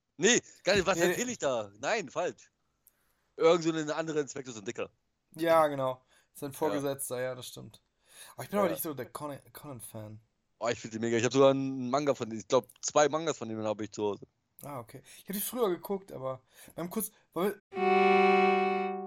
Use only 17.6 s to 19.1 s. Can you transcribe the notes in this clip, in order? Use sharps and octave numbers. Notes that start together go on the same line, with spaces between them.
G3 F#4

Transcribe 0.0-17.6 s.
Nee, gar nicht, was erzähle ich da? Nein, falsch. Irgend so eine andere Inspektor ist ein Dicker. Ja, genau. Sein Vorgesetzter, ja, ja das stimmt. Aber ich bin ja. aber nicht so der Conan-Fan. Oh, ich finde die mega. Ich habe sogar einen Manga von denen. Ich glaube, zwei Mangas von denen habe ich zu Hause. Ah, okay. Ich habe die früher geguckt, aber beim kurz.